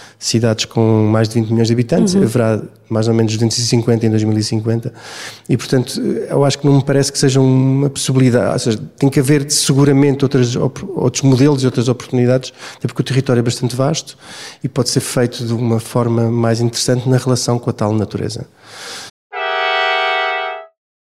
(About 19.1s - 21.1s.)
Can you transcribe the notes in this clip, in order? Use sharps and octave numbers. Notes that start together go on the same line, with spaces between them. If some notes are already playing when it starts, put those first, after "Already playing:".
G4 G#4 A#4 E5 F#5